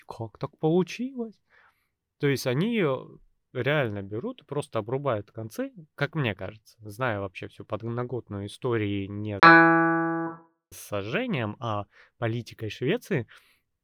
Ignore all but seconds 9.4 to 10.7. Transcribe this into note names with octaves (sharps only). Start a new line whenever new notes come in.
E3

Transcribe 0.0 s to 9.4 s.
Как так получилось? То есть они э, реально берут и просто обрубают концы, как мне кажется, зная вообще всю подноготную историю не